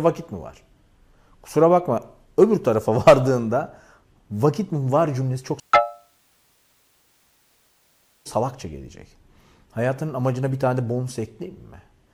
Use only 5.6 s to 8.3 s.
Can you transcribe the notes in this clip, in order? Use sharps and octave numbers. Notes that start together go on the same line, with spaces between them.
D5 F5 G#5 E6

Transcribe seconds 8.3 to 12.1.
salakça gelecek. Hayatının amacına bir tane bonus ekleyeyim mi?